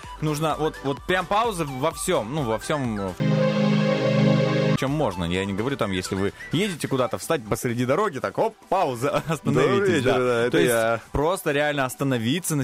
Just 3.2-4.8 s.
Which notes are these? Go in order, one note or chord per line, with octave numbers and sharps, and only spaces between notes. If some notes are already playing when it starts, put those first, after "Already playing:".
Already playing: C3 D#3 G#3 C5
C#5